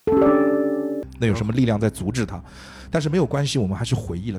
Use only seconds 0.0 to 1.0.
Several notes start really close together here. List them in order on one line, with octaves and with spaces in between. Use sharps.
A4 C#4 G4 D5 D4